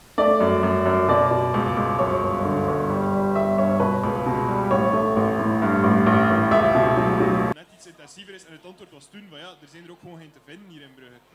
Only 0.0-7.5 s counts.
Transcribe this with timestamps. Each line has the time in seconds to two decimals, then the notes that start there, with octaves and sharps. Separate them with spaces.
0.18 A3 D5
0.41 F#2
0.63 F#2
0.86 F#2
1.08 B2 D5
1.31 B2
1.54 C#2
1.77 C#2
1.99 F#2 C#5
2.22 G1
2.45 D3
2.68 G1
2.90 G3
3.12 G3
3.35 G1 E5
3.57 G2 C#5
3.80 B2 B4
4.04 C#2
4.26 B2
4.49 G3
4.71 A1 C#5
4.93 A3
5.16 A1
5.39 A2
5.62 G2
5.84 A1
6.06 A1
6.30 A1
6.51 C#2 E5
6.75 B2
6.97 F#3
7.20 F#3